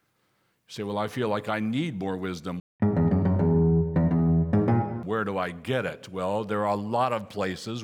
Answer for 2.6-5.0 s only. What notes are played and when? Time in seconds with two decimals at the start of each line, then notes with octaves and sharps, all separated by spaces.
2.82 G#2
2.97 E2
3.11 F#2
3.25 F#2
3.39 E2
3.96 E2
4.11 E2
4.53 G#2
4.68 A#2